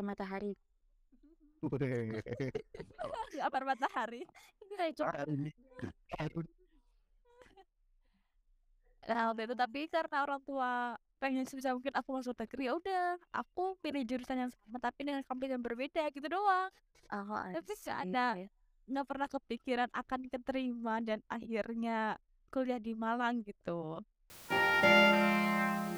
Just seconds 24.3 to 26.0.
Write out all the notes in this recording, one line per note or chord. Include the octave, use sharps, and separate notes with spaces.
F2 G4 A#4
F3 G#3 D5 F5
C4